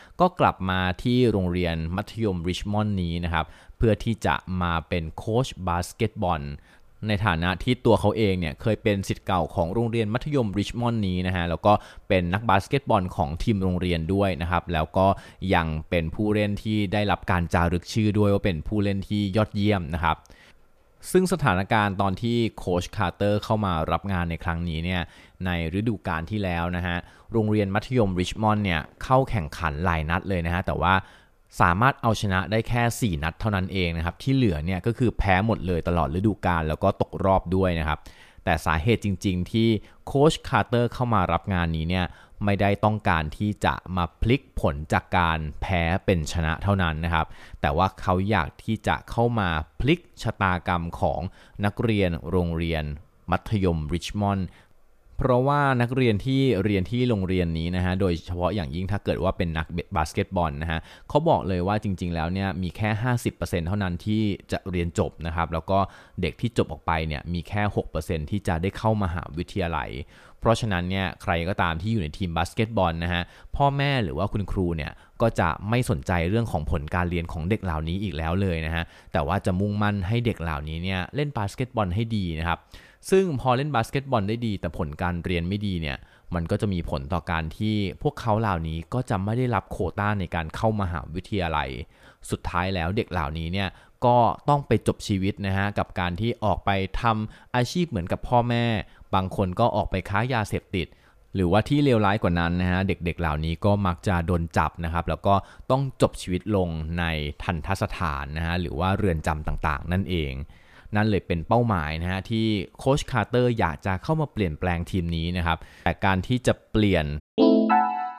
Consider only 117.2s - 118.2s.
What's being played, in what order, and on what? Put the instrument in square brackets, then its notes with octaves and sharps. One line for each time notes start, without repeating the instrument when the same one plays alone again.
[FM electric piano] A3 C4 D#4 E4
F#5 G#5 A5 B5 E6